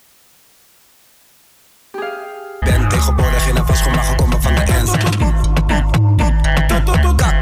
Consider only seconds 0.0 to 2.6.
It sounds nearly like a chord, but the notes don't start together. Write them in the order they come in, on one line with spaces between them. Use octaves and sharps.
G4 G#4 F5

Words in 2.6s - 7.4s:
bent. Tegenwoordig in een vast mag gekomen van de ends. Kak, kak,